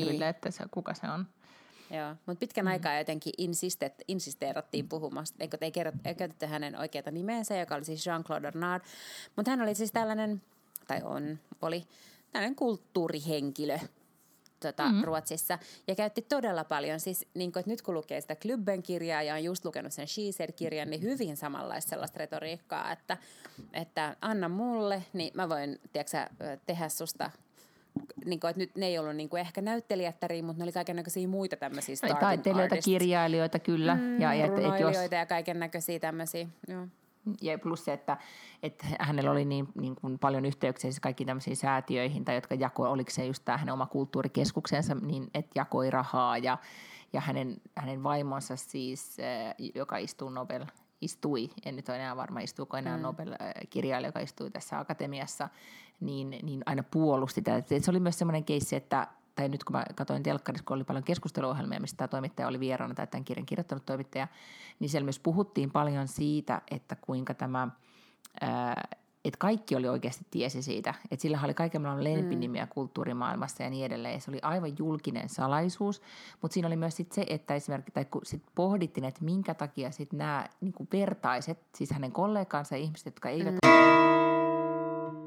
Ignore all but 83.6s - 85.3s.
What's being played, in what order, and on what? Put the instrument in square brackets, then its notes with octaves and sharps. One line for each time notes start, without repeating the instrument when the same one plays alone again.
[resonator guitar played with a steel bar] D#3 E4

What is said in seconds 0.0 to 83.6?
selville, että se, kuka se on. Joo, mutta pitkän mm. aikaa jotenkin insistet, insisteerattiin puhumasta, eikö ei, kerrot, ei käytetty hänen oikeata nimeensä, joka oli siis Jean-Claude Arnaud. Mutta hän oli siis tällainen, tai on, oli tällainen kulttuurihenkilö tota, mm. Ruotsissa. Ja käytti todella paljon, siis niin kun, että nyt kun lukee sitä Klubben kirjaa ja on just lukenut sen Sheezer-kirjan, niin hyvin samanlaista sellaista retoriikkaa, että, että anna mulle, niin mä voin tiedätkö, tehdä susta niin kuin, että nyt ne ei ollut niin kuin ehkä näyttelijättäriä, mutta ne oli kaiken näköisiä muita tämmöisiä Taiteilijoita, kirjailijoita kyllä. Mm, ja, ja, et, jos... ja kaiken näköisiä tämmöisiä, joo. Ja plus se, että, että hänellä oli niin, niin kuin paljon yhteyksiä siis kaikkiin tämmöisiin säätiöihin, tai jotka jakoi, oliko se just tämä hänen oma kulttuurikeskuksensa, niin että jakoi rahaa ja, ja hänen, hänen vaimonsa siis, eh, joka istuu Nobel istui, en nyt ole enää varma istuuko enää mm. Nobel-kirjailija, joka istui tässä akatemiassa, niin, niin aina puolusti tätä. Se oli myös semmoinen keissi, että tai nyt kun mä katsoin telkkarissa, kun oli paljon keskusteluohjelmia, mistä tämä toimittaja oli vieraana tai tämän kirjan kirjoittanut toimittaja, niin siellä myös puhuttiin paljon siitä, että kuinka tämä, ää, että kaikki oli oikeasti tiesi siitä, että sillä oli kaikenlainen lempinimiä mm. kulttuurimaailmassa ja niin edelleen. Se oli aivan julkinen salaisuus, mutta siinä oli myös sit se, että esimerkiksi, tai kun sit pohdittiin, että minkä takia sitten nämä niin vertaiset, siis hänen kollegansa ja ihmiset, jotka eivät mm.